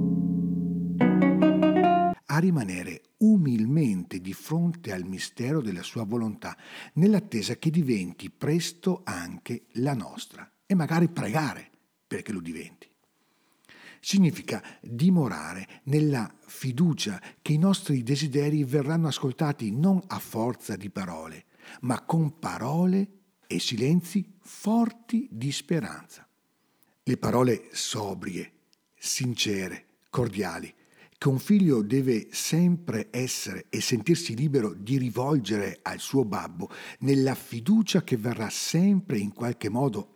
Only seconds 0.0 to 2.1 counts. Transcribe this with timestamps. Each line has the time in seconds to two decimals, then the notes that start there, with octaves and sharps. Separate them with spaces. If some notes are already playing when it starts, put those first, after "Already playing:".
Already playing: F2 C#3 G#3
1.01 F#2 D#3 F#3 B3
1.22 C#4
1.42 D#4
1.62 D#4
1.76 F#4
1.84 F4